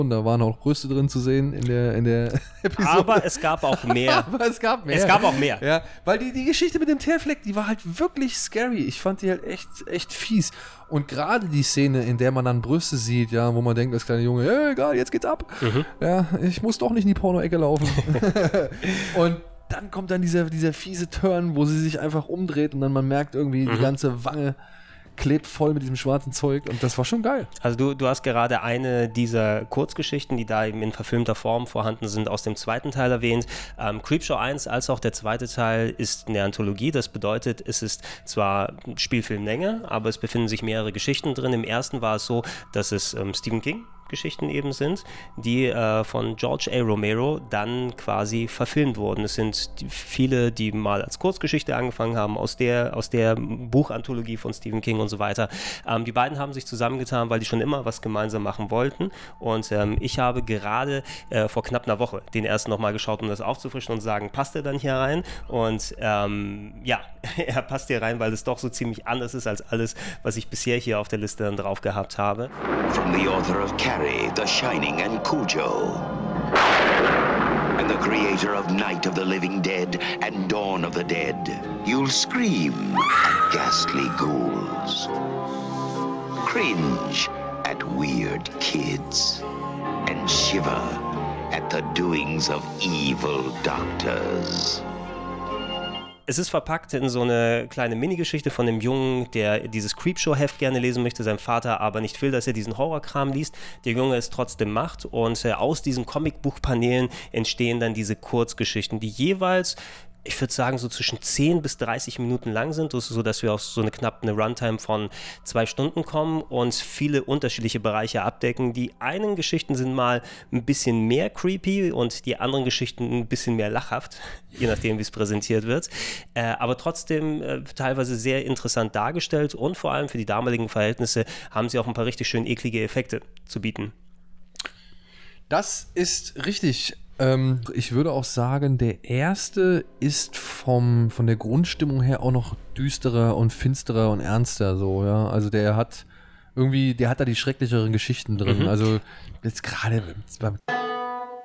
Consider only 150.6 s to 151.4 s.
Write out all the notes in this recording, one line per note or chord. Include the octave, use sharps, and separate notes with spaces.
B3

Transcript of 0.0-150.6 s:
und da waren auch Brüste drin zu sehen in der, in der Episode. Aber es gab auch mehr. Aber es gab mehr. Es gab auch mehr. Ja, weil die, die Geschichte mit dem Teerfleck, die war halt wirklich scary. Ich fand die halt echt, echt fies. Und gerade die Szene, in der man dann Brüste sieht, ja, wo man denkt als kleiner Junge, ja, egal, jetzt geht's ab. Mhm. Ja, ich muss doch nicht in die Porno-Ecke laufen. und dann kommt dann dieser, dieser fiese Turn, wo sie sich einfach umdreht und dann man merkt irgendwie, Mhm. die ganze Wange klebt voll mit diesem schwarzen Zeug und das war schon geil. Also du, du hast gerade eine dieser Kurzgeschichten, die da eben in verfilmter Form vorhanden sind, aus dem zweiten Teil erwähnt. Ähm, Creepshow 1 als auch der zweite Teil ist eine Anthologie. Das bedeutet, es ist zwar Spielfilmlänge, aber es befinden sich mehrere Geschichten drin. Im ersten war es so, dass es ähm, Stephen King Geschichten eben sind, die äh, von George A. Romero dann quasi verfilmt wurden. Es sind die, viele, die mal als Kurzgeschichte angefangen haben, aus der, aus der Buchanthologie von Stephen King und so weiter. Ähm, die beiden haben sich zusammengetan, weil die schon immer was gemeinsam machen wollten. Und ähm, ich habe gerade äh, vor knapp einer Woche den ersten nochmal geschaut, um das aufzufrischen und zu sagen, passt er dann hier rein? Und ähm, ja, er passt hier rein, weil es doch so ziemlich anders ist als alles, was ich bisher hier auf der Liste dann drauf gehabt habe. From the author of Carrie, The Shining, and Cujo. And the creator of Night of the Living Dead and Dawn of the Dead. You'll scream at ghastly ghouls. Cringe at weird kids. And shiver at the doings of evil doctors. Es ist verpackt in so eine kleine Minigeschichte von dem Jungen, der dieses Creepshow-Heft gerne lesen möchte, sein Vater aber nicht will, dass er diesen Horrorkram liest. Der Junge es trotzdem macht und äh, aus diesen Comicbuchpanelen entstehen dann diese Kurzgeschichten, die jeweils ich würde sagen, so zwischen 10 bis 30 Minuten lang sind, so dass wir auf so eine knapp eine Runtime von zwei Stunden kommen und viele unterschiedliche Bereiche abdecken. Die einen Geschichten sind mal ein bisschen mehr creepy und die anderen Geschichten ein bisschen mehr lachhaft, je nachdem, wie es präsentiert wird. Äh, aber trotzdem äh, teilweise sehr interessant dargestellt und vor allem für die damaligen Verhältnisse haben sie auch ein paar richtig schön eklige Effekte zu bieten. Das ist richtig. Ähm, ich würde auch sagen, der erste ist vom, von der Grundstimmung her auch noch düsterer und finsterer und ernster so, ja. Also der hat irgendwie, der hat da die schrecklicheren Geschichten drin. Mhm. Also jetzt gerade beim